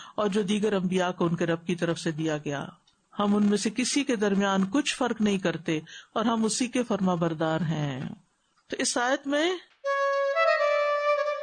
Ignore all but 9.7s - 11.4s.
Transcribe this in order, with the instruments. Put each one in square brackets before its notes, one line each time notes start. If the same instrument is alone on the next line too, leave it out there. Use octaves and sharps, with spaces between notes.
[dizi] C#5
E5
D#5
D5
C#5
D5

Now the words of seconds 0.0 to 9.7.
اور جو دیگر امبیا کو ان کے رب کی طرف سے دیا گیا۔ ہم ان میں سے کسی کے درمیان کچھ فرق نہیں کرتے اور ہم اسی کے فرما بردار ہیں۔ تو اس آیت میں